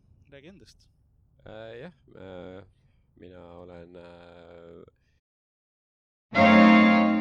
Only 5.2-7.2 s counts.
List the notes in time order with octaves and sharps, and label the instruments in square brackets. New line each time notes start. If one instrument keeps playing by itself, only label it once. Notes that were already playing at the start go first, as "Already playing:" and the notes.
[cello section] F#2 A3 C4 D#4 C#5 F5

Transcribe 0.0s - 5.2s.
räägi endast. Äh, jah äh,, mina olen äh,